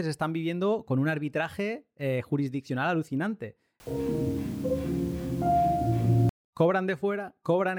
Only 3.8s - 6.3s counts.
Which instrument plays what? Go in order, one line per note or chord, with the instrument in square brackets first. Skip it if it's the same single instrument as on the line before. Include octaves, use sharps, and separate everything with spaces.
[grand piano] C#2 A#4
C3 D#3 A#3 C#4
G#2
F#3 A#3 C#4
D#2 C5
C#3 F3 A#3
C#2
C3 F3
D#2 F5
D#3 F#3
A#1
A#2 F#3 A#3 C#4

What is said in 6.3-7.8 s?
Cobran de fuera, cobran